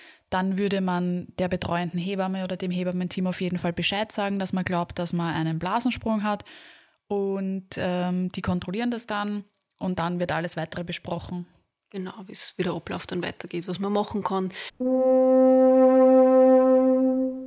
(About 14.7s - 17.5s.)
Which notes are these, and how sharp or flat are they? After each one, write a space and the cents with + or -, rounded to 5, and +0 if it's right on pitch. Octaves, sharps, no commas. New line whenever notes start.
C4 -15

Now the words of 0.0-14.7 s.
dann würde man der betreuenden Hebamme oder dem Hebammenteam auf jeden Fall Bescheid sagen, dass man glaubt, dass man einen Blasensprung hat und ähm, die kontrollieren das dann und dann wird alles weitere besprochen. Genau, wie es wieder abläuft und weitergeht, was man machen kann.